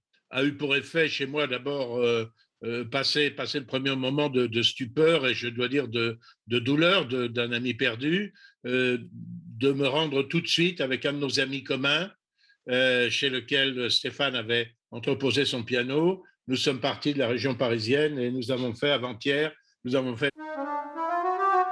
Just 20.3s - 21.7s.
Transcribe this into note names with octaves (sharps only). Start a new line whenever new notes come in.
D#4
C#4
D4
E4
F4
F#4
G4
F#4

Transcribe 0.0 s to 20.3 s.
a eu pour effet chez moi d'abord euh, passer, passer le premier moment de, de, stupeur et je dois dire de, de douleur d'un ami perdu, euh, de me rendre tout de suite avec un de nos amis communs euh, chez lequel Stéphane avait entreposé son piano. Nous sommes partis de la région parisienne et nous avons fait avant-hier, nous avons fait